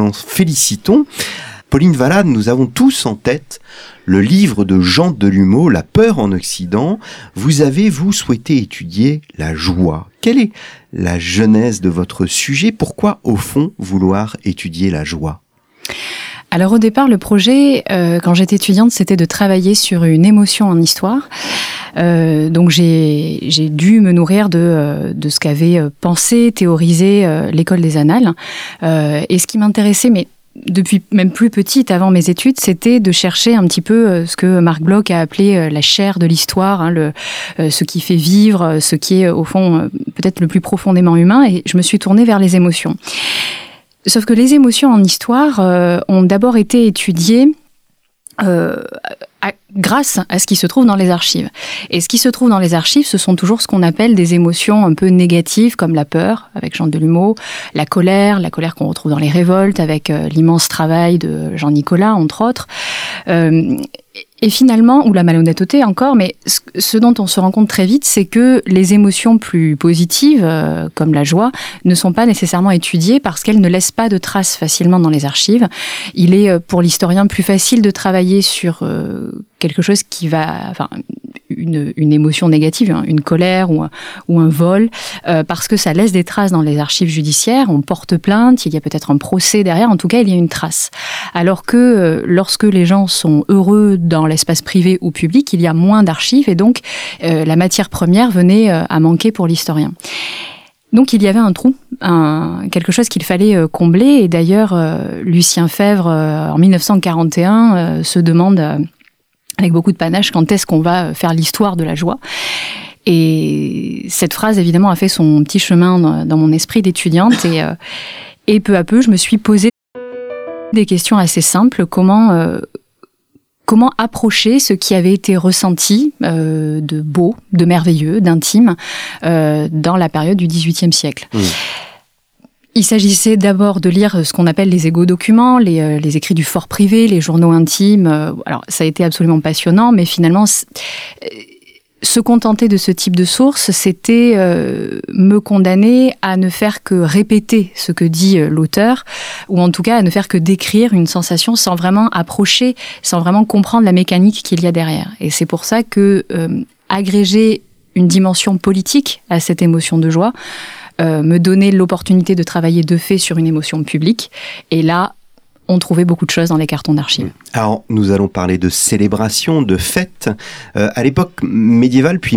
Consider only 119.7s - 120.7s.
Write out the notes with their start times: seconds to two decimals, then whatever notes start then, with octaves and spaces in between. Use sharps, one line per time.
119.95 B3
120.12 B3
120.30 D5
120.47 E4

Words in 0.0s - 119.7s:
en félicitons. Pauline Valade, nous avons tous en tête le livre de Jean Delumeau, La peur en Occident. Vous avez, vous, souhaité étudier la joie. Quelle est la genèse de votre sujet? Pourquoi, au fond, vouloir étudier la joie? Alors au départ, le projet, euh, quand j'étais étudiante, c'était de travailler sur une émotion en histoire. Euh, donc j'ai dû me nourrir de, euh, de ce qu'avait pensé, théorisé l'école des annales. et ce qui m'intéressait, mais depuis même plus petite, avant mes études, c'était de chercher un petit peu ce que Marc Bloch a appelé la chair de l'histoire, hein, ce qui fait vivre, ce qui est au fond peut-être le plus profondément humain. Et je me suis tournée vers les émotions. Sauf que les émotions en histoire euh, ont d'abord été étudiées euh, grâce à ce qui se trouve dans les archives. Et ce qui se trouve dans les archives, ce sont toujours ce qu'on appelle des émotions un peu négatives, comme la peur, avec Jean Delumeau, la colère, la colère qu'on retrouve dans les révoltes, avec euh, l'immense travail de Jean Nicolas, entre autres. Et finalement, ou la malhonnêteté encore, mais ce dont on se rend compte très vite, c'est que les émotions plus positives, euh, comme la joie, ne sont pas nécessairement étudiées parce qu'elles ne laissent pas de traces facilement dans les archives. Il est euh, pour l'historien plus facile de travailler sur euh, quelque chose qui va, enfin, une, une émotion négative, hein, une colère ou un, ou un vol, euh, parce que ça laisse des traces dans les archives judiciaires. On porte plainte, il y a peut-être un procès derrière. En tout cas, il y a une trace. Alors que euh, lorsque les gens sont heureux dans l'espace privé ou public, il y a moins d'archives et donc euh, la matière première venait à manquer pour l'historien. Donc il y avait un trou, un, quelque chose qu'il fallait combler. Et d'ailleurs, Lucien Fèvre, en 1941, se demande avec beaucoup de panache, quand est-ce qu'on va faire l'histoire de la joie. Et cette phrase, évidemment, a fait son petit chemin dans, mon esprit d'étudiante. Et, euh, et peu à peu, je me suis posé